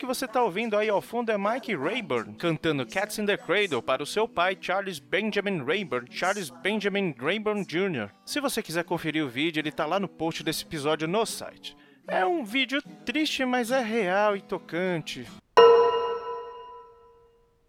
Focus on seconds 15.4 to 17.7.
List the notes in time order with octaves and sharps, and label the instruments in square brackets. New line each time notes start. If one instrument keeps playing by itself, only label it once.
[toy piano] A#4 B5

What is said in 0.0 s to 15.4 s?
que você está ouvindo aí ao fundo é Mike Rayburn, cantando Cats in the Cradle para o seu pai, Charles Benjamin Rayburn, Charles Benjamin Rayburn Jr. Se você quiser conferir o vídeo, ele está lá no post desse episódio no site. É um vídeo triste, mas é real e tocante.